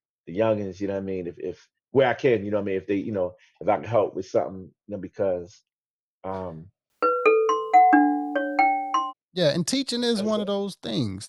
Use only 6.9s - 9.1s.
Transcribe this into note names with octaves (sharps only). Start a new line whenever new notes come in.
B4
A4
C6
F#5
D4
C#5
G5
C6